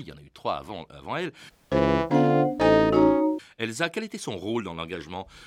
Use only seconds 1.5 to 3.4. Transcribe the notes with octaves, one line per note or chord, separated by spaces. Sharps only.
C#2 E3 C5
D3 B3 C#4 D4 F4 C5 F#5
A1 D#4 A4 C5 D#5 G#5
C#4 D#4 F#4 C#5 A#5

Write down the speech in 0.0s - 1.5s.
Il y en a eu trois avant, avant elle.